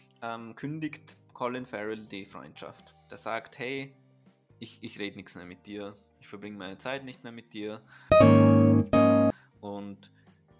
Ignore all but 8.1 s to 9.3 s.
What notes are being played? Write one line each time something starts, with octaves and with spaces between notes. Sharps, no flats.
D#5
G#2 D#3 A#3 C#4 C#5
G#2 F3 A#3 C#4 D#5